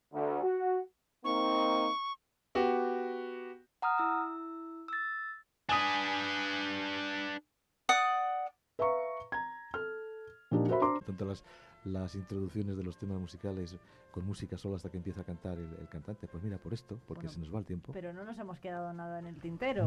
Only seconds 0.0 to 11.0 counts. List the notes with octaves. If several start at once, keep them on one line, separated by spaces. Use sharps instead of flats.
D2
F#4
A#3 C4 D#4 C#6
B3 F#4 G4
F#5 A#5 D#6 F6
E4 E6
E6 A6
D4 B4 G#5 D#6
D5 F#5 D#6
B4 E5 F5 A#5 C#6
A#5 G#6
A4 F6
A#2 F3 D4 D#4 G4
F#4 A#4 C5 E5 B5
D4 C5 A#5 C6 D6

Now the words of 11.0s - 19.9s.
tanto las, las introducciones de los temas musicales con música solo hasta que empieza a cantar el, el cantante. Pues mira, por esto, porque Bueno, se nos va el tiempo. Pero no nos hemos quedado nada en el tintero.